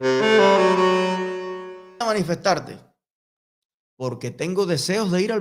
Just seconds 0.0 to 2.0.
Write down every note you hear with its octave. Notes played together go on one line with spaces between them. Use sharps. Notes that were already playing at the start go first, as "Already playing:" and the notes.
C3
A3
G3
F#3
F#3